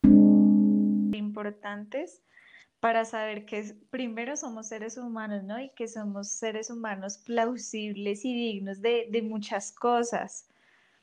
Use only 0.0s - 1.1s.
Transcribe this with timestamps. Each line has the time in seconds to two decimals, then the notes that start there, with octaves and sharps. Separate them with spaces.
0.04 G#3 C4 D4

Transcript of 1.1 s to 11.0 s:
importantes para saber que primero somos seres humanos, ¿no? Y que somos seres humanos plausibles y dignos de, muchas cosas